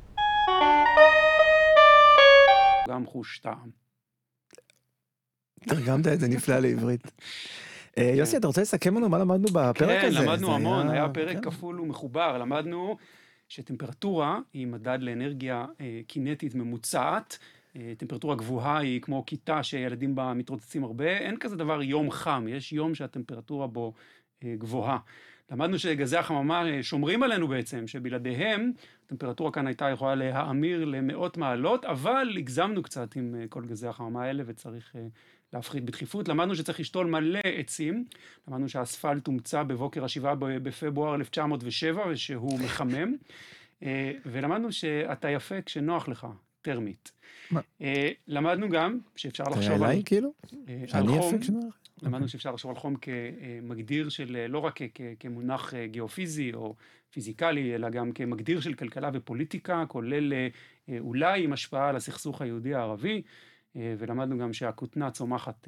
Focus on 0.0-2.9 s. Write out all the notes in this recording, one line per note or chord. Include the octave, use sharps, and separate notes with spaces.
G#5
F#4
D4
A#5
D#5
D#5
D5
C#5
G5